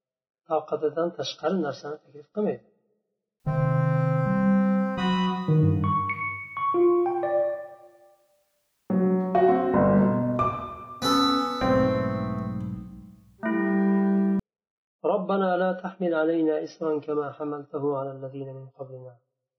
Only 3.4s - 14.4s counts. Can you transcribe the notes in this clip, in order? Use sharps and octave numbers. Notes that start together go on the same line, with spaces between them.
C3 D#3 C4
G3
F#3 F#4 B5 D#6
D#3
G2
C#6
C#7
C#6
F4
G5
D5
F#3
F#4
C4
G1
B2
D6
B3 C#4 A4
B1 G#2 A3 C4
G3 A3 E4